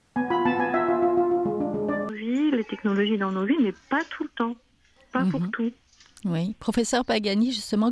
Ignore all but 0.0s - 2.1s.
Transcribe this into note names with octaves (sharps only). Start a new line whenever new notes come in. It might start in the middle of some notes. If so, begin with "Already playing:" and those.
B3 G#5
F4 B5
B3 A5
B3 G#5
F4 E5
F4
F4
F4
F4
G#3
D4
G#3
D4 D5